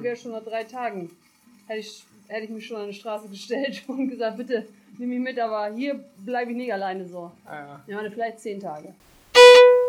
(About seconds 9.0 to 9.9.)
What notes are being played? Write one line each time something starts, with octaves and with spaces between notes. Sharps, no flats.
B4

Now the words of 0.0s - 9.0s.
ich wäre schon nach drei Tagen, hätte ich, hätte ich mich schon an die Straße gestellt und gesagt, bitte nimm mich mit, aber hier bleibe ich nicht alleine so. Ah, ja. Ich meine, vielleicht zehn Tage.